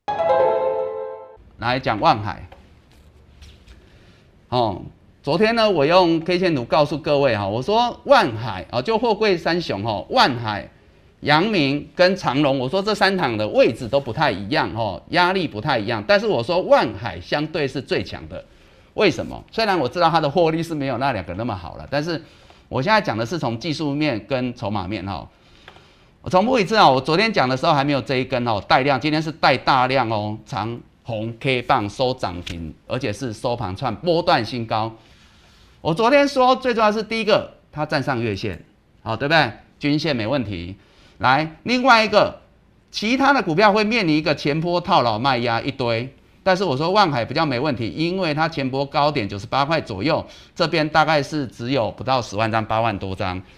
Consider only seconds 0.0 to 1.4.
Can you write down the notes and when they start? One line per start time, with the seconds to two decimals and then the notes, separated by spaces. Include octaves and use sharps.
0.08 G#5
0.19 E5
0.29 C5
0.40 A4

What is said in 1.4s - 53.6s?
来讲万海。哦，昨天呢，我用 K 线图告诉各位哈，我说万海啊，就货柜三雄哈，万海、阳明跟长隆，我说这三档的位置都不太一样哈，压力不太一样，但是我说万海相对是最强的。为什么？虽然我知道它的获利是没有那两个那么好了，但是我现在讲的是从技术面跟筹码面哈。我重复一次啊，我昨天讲的时候还没有这一根哦带量，今天是带大量哦，长红 K 棒收涨停，而且是收盘创波段新高。我昨天说最重要是第一个，它站上月线，好对不对？均线没问题。来，另外一个，其他的股票会面临一个前坡套牢卖压一堆。但是我说万海比较没问题，因为它前波高点九十八块左右，这边大概是只有不到十万张，八万多张。